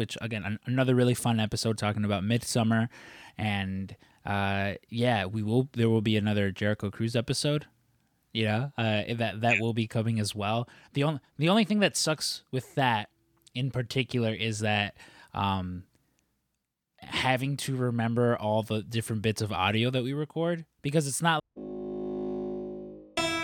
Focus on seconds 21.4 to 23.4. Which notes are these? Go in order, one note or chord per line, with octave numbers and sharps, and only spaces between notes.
G#1
E4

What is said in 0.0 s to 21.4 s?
Which again, an- another really fun episode talking about Midsommar. And uh, yeah, we will. There will be another Jericho Cruise episode you know uh, that that will be coming as well. The only the only thing that sucks with that in particular is that um having to remember all the different bits of audio that we record because it's not